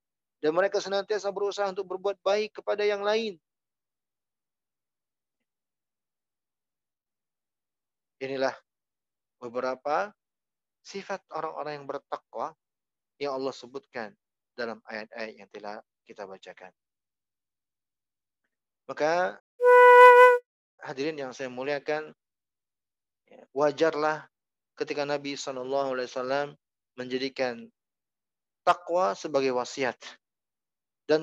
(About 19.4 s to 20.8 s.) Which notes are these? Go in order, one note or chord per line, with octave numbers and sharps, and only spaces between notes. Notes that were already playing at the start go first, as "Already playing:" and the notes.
B4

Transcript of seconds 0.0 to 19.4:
Dan mereka senantiasa berusaha untuk berbuat baik kepada yang lain. Inilah beberapa sifat orang-orang yang bertakwa yang Allah sebutkan dalam ayat-ayat yang telah kita bacakan. Maka